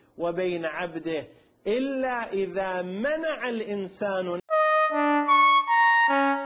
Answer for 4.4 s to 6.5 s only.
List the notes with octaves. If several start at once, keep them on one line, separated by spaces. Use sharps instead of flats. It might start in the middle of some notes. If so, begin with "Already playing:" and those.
D#5
D4
C#6
A#5
C#4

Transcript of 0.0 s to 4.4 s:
وبين عبده. إلا إذا منع الإنسان